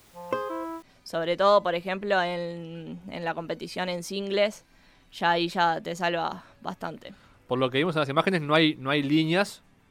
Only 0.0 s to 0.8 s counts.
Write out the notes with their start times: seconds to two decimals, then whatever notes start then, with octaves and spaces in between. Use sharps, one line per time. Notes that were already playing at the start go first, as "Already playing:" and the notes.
0.14 F3
0.33 G#4 C5
0.50 E4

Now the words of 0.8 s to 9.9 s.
sobre todo, por ejemplo, en, en la competición en singles, ya ahí ya te salva bastante. Por lo que vimos en las imágenes, no hay, no hay líneas.